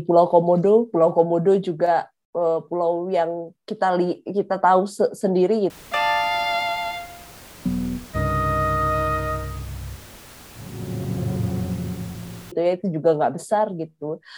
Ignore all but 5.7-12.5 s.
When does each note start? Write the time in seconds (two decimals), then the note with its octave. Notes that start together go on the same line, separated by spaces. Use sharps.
5.94 D5 F5 A5 D#6
7.65 E1 F#3 B3
8.14 C2 G2 C#3 D#4 A#4 D#5
10.55 A1 F2 A#2 C#3 F3 F#3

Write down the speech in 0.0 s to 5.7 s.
Pulau Komodo, Pulau Komodo juga uh, pulau yang kita li kita tahu se sendiri